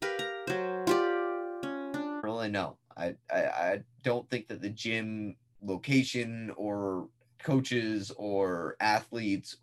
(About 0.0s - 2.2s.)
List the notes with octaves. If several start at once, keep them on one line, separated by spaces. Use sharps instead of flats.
G4 A#4 B4 F5
A#5
F#3 C5
F4 G4 D5
C#4
D4